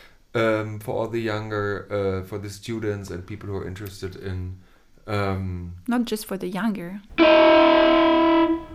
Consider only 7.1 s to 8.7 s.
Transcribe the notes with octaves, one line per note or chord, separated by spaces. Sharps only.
E4 D#5